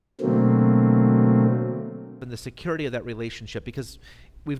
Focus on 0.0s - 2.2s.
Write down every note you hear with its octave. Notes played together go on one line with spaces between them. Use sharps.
B2 D3 F#3 A3 A#3 C4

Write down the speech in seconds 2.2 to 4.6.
in the security of that relationship because we've